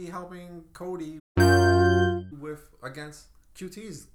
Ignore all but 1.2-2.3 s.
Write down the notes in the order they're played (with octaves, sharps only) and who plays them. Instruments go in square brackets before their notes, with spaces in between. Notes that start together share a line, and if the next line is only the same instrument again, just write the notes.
[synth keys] F#2 G6 [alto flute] F4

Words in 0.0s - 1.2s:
be helping Cody